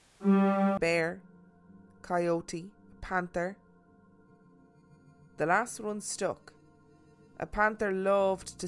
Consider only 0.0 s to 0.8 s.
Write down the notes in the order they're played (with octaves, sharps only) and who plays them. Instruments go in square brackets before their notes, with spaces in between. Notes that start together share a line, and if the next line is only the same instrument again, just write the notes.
[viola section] G3